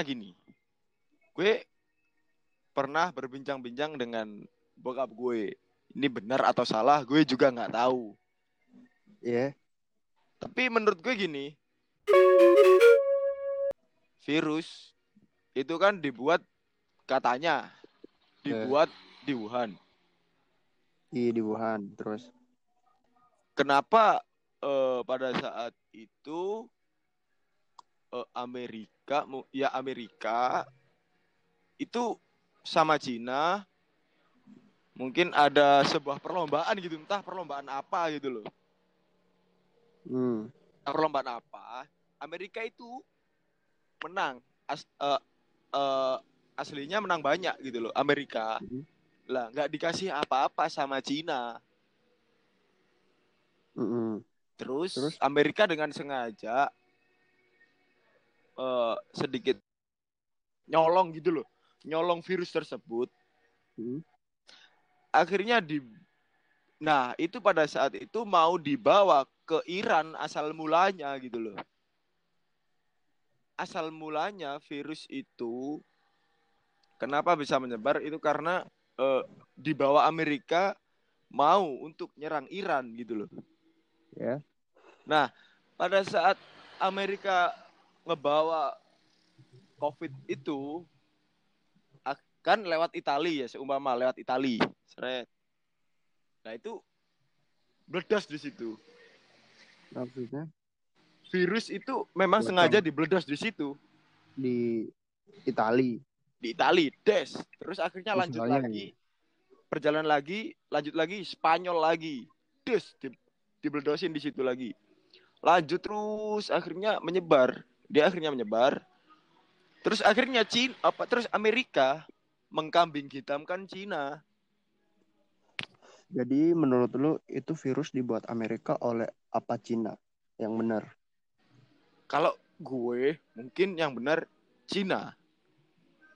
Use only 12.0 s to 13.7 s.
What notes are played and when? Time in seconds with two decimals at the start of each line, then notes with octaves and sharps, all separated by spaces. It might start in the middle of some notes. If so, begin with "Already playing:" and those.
12.08 G#4
12.13 F#4 C#5
12.39 F4
12.56 G#4
12.63 F#4
12.80 A#4